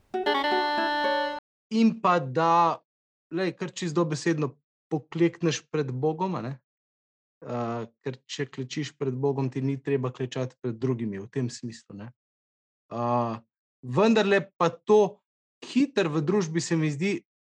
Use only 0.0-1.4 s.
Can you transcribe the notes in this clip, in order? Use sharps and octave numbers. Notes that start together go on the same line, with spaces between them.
F#4
D4 G#4
C#4
D4
F#4
E4
C#5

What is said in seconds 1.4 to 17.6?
in pa da, lej, kar čisto besedno, poklekneš pred Bogom. Uh, ker če klečiš pred Bogom, ti ni treba klečati pred drugimi v tem smislu. Uh, vendar le pa to hiter v družbi se mi zdi.